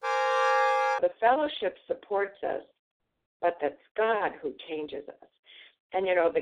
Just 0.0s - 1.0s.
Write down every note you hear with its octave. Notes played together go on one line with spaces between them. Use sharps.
A#4 C5 G#5 D6